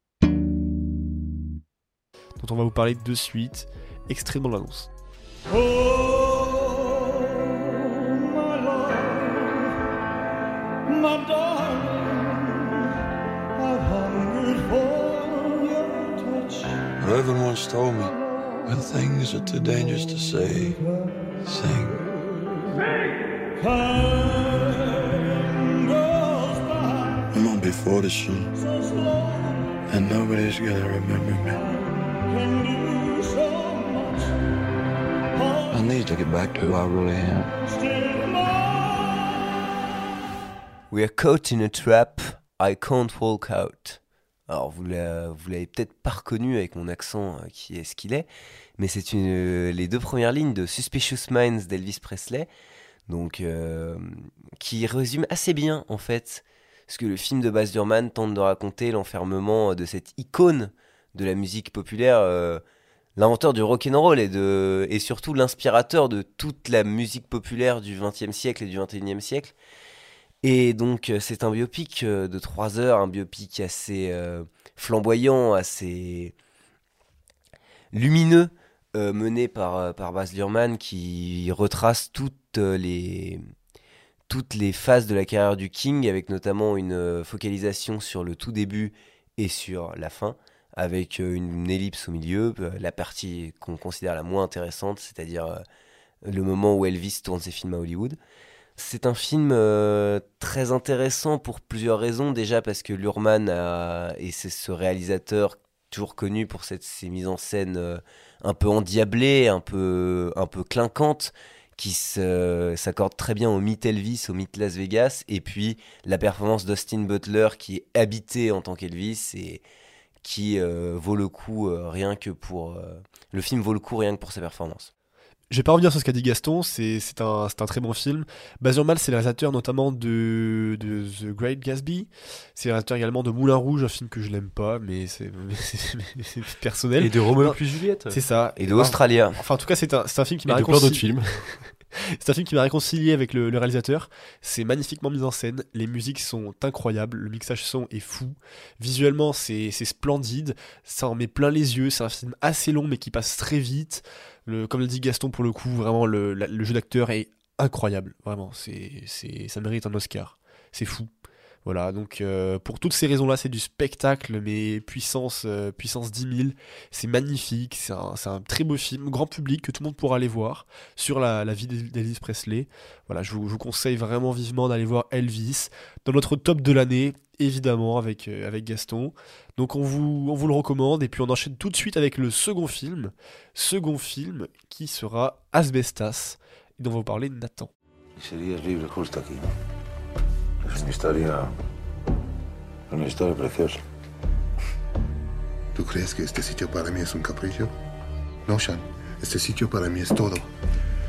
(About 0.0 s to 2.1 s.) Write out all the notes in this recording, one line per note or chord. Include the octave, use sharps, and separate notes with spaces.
D#2 F#3 D4